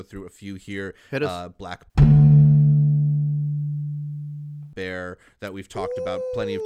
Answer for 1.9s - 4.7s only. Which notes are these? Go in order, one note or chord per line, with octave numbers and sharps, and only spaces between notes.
D3 A3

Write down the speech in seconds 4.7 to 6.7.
bear that we've talked about plenty of